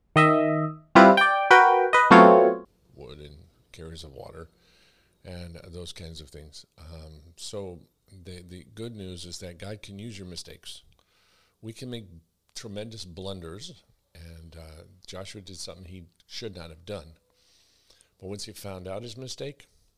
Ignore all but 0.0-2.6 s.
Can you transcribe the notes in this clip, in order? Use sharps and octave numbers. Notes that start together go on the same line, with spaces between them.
D#3 D#5 E5
G3 C4 E4 F4 B4
D5 G5
F#4 A#4 B4 G5
B4 D#5
F#3 A3 B3 C4 F4 C#5